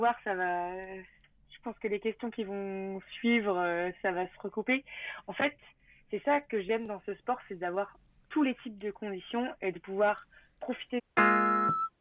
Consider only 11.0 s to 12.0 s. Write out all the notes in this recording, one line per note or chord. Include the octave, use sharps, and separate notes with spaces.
G#3 A#3 F4 E6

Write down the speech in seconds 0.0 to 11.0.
voir ça va je pense que les questions qui vont suivre euh, ça va se recouper. En fait, c'est ça que j'aime dans ce sport, c'est d'avoir tous les types de conditions et de pouvoir profiter